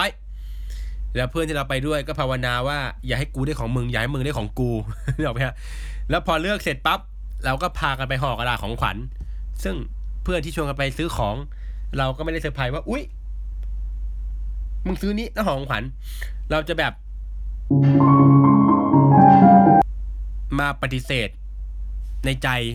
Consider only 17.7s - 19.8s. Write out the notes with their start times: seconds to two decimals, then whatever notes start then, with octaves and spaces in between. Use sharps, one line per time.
17.71 C#3
17.95 C#3
18.00 C6
18.07 C#6
18.19 C#3
18.44 G#3 C6
18.68 D#4 C6
18.93 C#3 A#5
19.11 G#5
19.17 G3 G5
19.42 G3 F5
19.66 D#3 G5